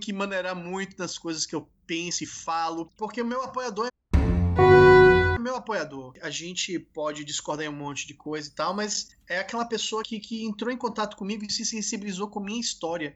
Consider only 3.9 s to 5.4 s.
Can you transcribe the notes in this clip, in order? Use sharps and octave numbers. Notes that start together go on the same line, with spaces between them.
F2
G1 F#4 B4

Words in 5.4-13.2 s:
meu apoiador. A gente pode discordar em um monte de coisa e tal, mas é aquela pessoa que, que entrou em contato comigo e se sensibilizou com minha história.